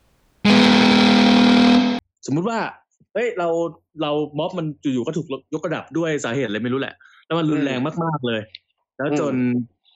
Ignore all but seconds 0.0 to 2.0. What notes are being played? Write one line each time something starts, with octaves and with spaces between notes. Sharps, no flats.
G#3 B3